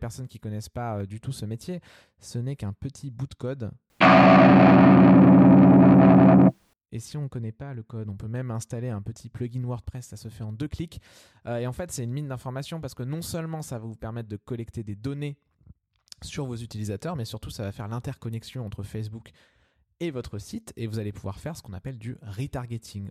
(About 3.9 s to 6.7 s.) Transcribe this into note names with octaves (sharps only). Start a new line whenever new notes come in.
C2 F#2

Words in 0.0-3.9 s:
personnes qui connaissent pas euh, du tout ce métier. Ce n'est qu'un petit bout de code.